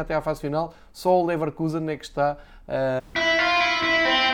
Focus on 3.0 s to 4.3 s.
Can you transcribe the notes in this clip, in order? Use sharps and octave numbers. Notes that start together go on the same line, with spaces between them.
E4
F4
E4
E4
C4